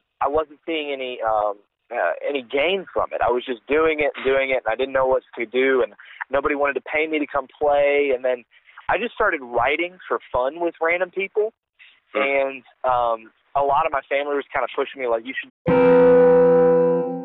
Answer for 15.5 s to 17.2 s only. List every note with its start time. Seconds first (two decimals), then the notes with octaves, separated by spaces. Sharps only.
15.68 F3 C4 A#4 B4